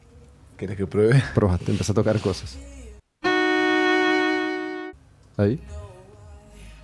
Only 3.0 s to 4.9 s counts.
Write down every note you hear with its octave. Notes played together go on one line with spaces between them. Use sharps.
D#4 F#4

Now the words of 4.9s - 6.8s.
Ahí.